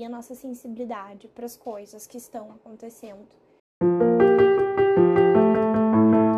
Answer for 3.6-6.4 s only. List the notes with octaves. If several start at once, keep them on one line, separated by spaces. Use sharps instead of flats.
F3
A#3
G4
G4
G4
G4
F3
G4
A3
A3
A3
A2
A3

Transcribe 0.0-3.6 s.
a nossa sensibilidade para as coisas que estão acontecendo.